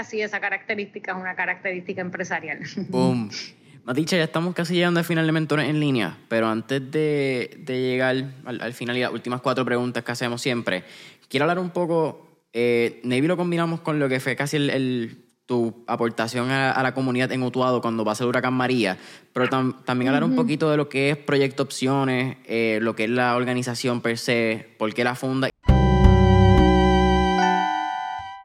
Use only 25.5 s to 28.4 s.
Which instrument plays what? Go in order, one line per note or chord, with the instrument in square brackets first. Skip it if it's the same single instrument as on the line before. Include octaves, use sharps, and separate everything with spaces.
[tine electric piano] C2 [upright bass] D#3 [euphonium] F#3 [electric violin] G5 B5
[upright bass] G2
D#4
[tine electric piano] F#5 A5